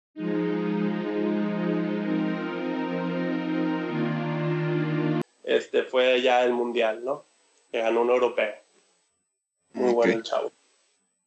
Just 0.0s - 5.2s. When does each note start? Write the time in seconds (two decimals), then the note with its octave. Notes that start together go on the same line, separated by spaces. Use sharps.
0.14 F3 G#3 D#4
2.02 F3 C4 D#4 A#4
3.88 D#3 A#3 D4 F4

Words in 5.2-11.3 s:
este fue ya el mundial, ¿no? Que ganó un europeo. Muy bueno el chavo.